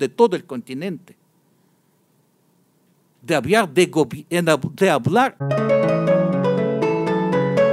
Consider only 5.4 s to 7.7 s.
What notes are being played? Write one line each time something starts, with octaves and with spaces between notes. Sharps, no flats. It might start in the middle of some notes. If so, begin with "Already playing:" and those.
Already playing: C#3
D#5
A3
C#5
E3
D#5
F#2 C#5
C#3
B4
A3
E3 A4
F#2 A4
C#3 B4
A3 C#5